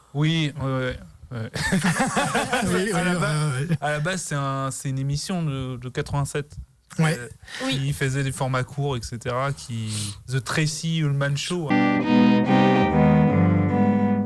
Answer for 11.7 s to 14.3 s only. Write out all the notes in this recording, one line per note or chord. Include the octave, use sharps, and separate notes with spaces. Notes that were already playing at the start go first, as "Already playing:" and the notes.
Already playing: B2 G3 D4 G4
B2 G#3 B3 D#4
C3 G3 B3 D#4 G4
D#2 D#3 G#3 B3
G2 D3 F3
G#2 G3 B3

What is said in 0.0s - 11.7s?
Oui, ouais, ouais, à, la base, un, c'est une émission de, de 87. Ouais. Euh, Oui. Qui faisait des formats courts, etc. Qui... The Tracy Ullman Show.